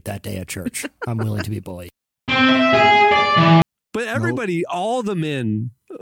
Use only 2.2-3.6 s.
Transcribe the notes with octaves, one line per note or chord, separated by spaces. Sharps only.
C4
E5
G#4
D5
E3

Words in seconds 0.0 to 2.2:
that day at church. I'm willing to be bullied.